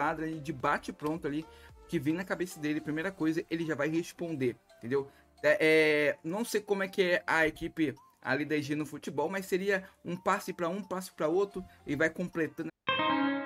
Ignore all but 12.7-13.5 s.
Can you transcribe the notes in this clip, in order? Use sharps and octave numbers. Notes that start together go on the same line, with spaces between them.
C5
D#4
C#4